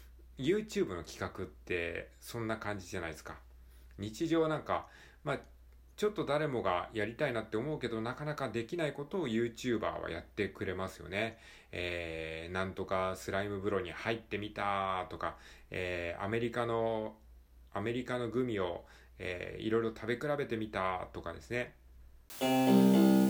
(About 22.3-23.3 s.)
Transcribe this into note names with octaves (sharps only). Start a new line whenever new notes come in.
C3
C2
C2